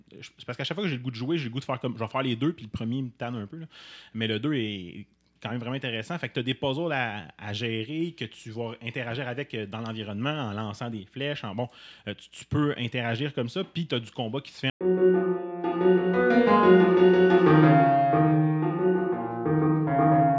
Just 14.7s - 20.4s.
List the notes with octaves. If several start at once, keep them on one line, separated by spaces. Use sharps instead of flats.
F#3
F#3
F3
F3
F#3
F#3
B3
A#3
G#3
F#3
F3
F#3
F#3
F3
D#3
C#3
D#3
F3
F#3
F3
A#2
D#3
D#3
C#3
D#3
C#3